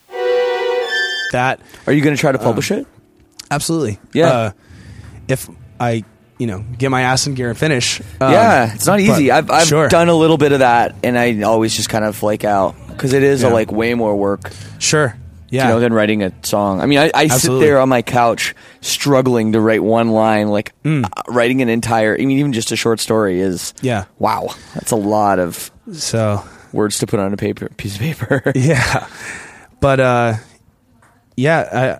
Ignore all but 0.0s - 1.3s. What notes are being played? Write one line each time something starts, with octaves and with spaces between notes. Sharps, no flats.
F#4 G4 A#4 B4
G6 A6